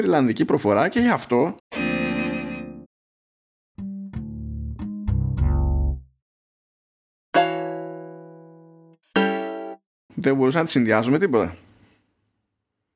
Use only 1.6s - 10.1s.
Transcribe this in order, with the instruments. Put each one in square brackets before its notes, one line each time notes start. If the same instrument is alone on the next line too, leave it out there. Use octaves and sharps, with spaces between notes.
[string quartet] D2 F3 A#3 C4 D4 D#6
[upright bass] G3
D2 A2
G#3 D#4
C2 G2
F#1 C#2
[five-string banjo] E3 F#4 C#5 F5 A5
G3 C#4 E4 G4 A4